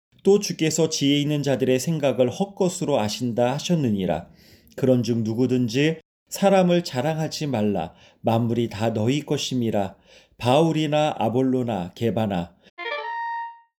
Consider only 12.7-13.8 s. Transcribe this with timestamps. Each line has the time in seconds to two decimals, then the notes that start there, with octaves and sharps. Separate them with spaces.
12.78 F4
12.85 A#4
12.91 D5
12.97 A4
13.04 A#5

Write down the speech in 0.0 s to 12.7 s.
또 주께서 지혜 있는 자들의 생각을 헛것으로 아신다 하셨느니라. 그런즉 누구든지 사람을 자랑하지 말라. 만물이 다 너희 것임이라. 바울이나 아볼로나 게바나